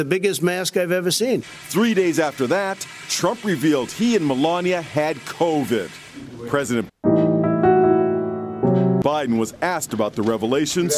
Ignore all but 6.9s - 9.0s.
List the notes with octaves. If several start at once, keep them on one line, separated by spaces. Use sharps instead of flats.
A2 E3 G3 D#4
E4
F#4
E4
C3 F#3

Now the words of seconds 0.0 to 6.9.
the biggest mask I've ever seen. Three days after that, Trump revealed he and Melania had COVID. President